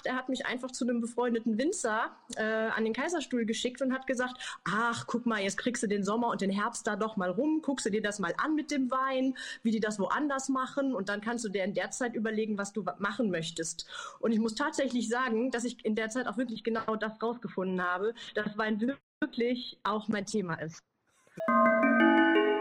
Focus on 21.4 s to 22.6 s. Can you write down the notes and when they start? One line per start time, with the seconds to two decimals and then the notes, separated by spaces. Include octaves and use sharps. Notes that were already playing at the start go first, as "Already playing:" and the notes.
Already playing: E5
21.48 A#3
21.66 A#3
21.83 C#4
22.00 E4
22.18 E4
22.35 G#4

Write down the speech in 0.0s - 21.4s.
Er hat mich einfach zu einem befreundeten Winzer äh, an den Kaiserstuhl geschickt und hat gesagt, ach, guck mal, jetzt kriegst du den Sommer und den Herbst da doch mal rum, guckst du dir das mal an mit dem Wein, wie die das woanders machen und dann kannst du dir in der Zeit überlegen, was du machen möchtest. Und ich muss tatsächlich sagen, dass ich in der Zeit auch wirklich genau das rausgefunden habe, dass Wein wirklich auch mein Thema ist.